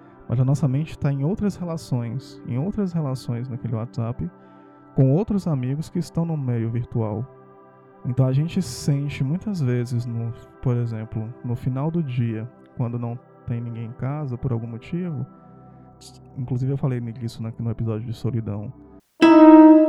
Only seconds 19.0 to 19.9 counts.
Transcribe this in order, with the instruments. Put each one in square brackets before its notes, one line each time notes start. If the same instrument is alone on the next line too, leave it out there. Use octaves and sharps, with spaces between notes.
[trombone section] D#4 [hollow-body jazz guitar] E4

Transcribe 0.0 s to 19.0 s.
mas a nossa mente está em outras relações, em outras relações naquele WhatsApp, com outros amigos que estão no meio virtual. Então a gente sente muitas vezes, no, por exemplo, no final do dia, quando não tem ninguém em casa por algum motivo, inclusive eu falei nisso no episódio de solidão